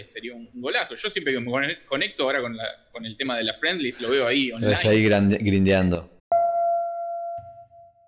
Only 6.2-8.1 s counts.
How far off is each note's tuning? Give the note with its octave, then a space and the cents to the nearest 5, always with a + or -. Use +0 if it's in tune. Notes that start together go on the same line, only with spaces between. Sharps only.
F5 -35